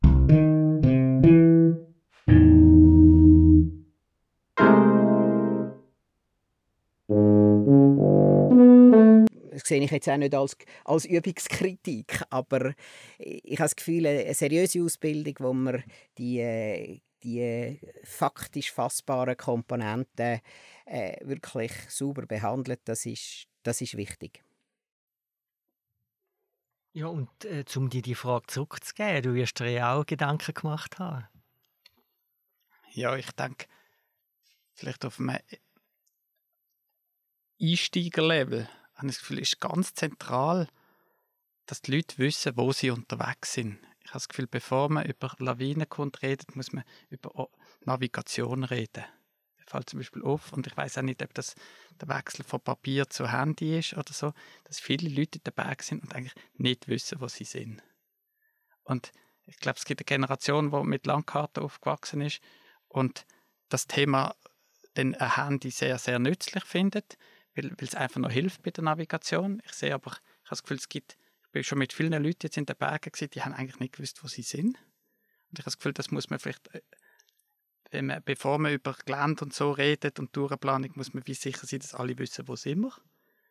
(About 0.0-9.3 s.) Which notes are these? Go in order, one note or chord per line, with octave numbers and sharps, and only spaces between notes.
C2
D#3
C3
E3
E2 A2 D#3 D#4
C3 G#3 A3 E4 A#4 C5
G#2
C#3
G1
B3
A3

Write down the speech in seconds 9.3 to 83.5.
das sehe ich jetzt auch nicht als, als Übungskritik, aber ich habe das Gefühl, eine seriöse Ausbildung, wo man die, die faktisch fassbaren Komponenten äh, wirklich sauber behandelt, das ist, das ist wichtig. Ja, und äh, um dir die Frage zurückzugeben, du wirst dir ja auch Gedanken gemacht haben. Ja, ich denke, vielleicht auf einem Einsteigerlevel habe ich das Gefühl, ist ganz zentral, dass die Leute wissen, wo sie unterwegs sind. Ich habe das Gefühl, bevor man über Lawinenkunde redet, muss man über Navigation reden. Das fällt zum Beispiel auf, und ich weiß auch nicht, ob das der Wechsel von Papier zu Handy ist oder so, dass viele Leute in den Berg sind und eigentlich nicht wissen, wo sie sind. Und ich glaube, es gibt eine Generation, die mit Landkarten aufgewachsen ist und das Thema den Handy sehr, sehr nützlich findet, weil, weil es einfach noch hilft bei der Navigation. Ich sehe aber, ich habe das Gefühl, es gibt, ich bin schon mit vielen Leuten jetzt in den Bergen gewesen, die haben eigentlich nicht gewusst, wo sie sind. Und ich habe das Gefühl, das muss man vielleicht, äh, wenn man, bevor man über Gelände und so redet und Tourenplanung, muss man wie sicher sein, dass alle wissen, wo sind wir.